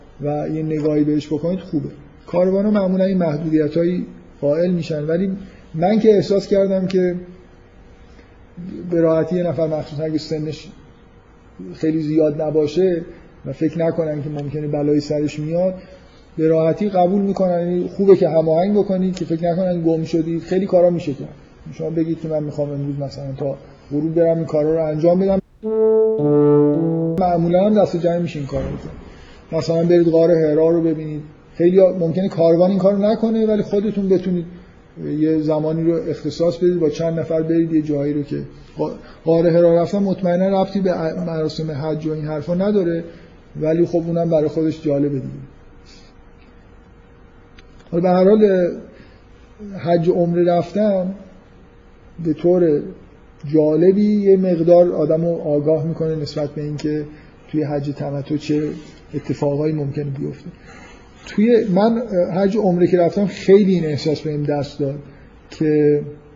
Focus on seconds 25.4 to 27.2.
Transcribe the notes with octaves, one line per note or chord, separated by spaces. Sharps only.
A3
D3
E3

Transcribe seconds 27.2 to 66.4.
معمولا هم دست جمع میشه این کارا رو مثلا برید غار حرا رو ببینید. خیلی ممکنه کاروان این کارو نکنه ولی خودتون بتونید یه زمانی رو اختصاص بدید با چند نفر برید یه جایی رو که غار حرا رفتن مطمئنا ربطی به مراسم حج و این حرفا نداره ولی خب اونم برای خودش جالبه دیگه. به هر حال حج عمره رفتن به طور جالبی یه مقدار آدم رو آگاه می‌کنه نسبت به اینکه توی حج تمتع چه اتفاقایی ممکنه بیفته. توی من حج عمره که رفتم خیلی این احساس بهم دست داد که